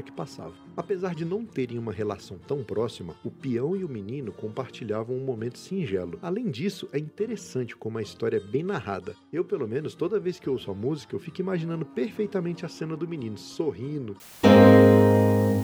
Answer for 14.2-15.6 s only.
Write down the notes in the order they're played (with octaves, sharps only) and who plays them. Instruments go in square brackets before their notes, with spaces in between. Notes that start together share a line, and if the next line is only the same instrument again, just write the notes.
[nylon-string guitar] G#2 G#3 A#3 C4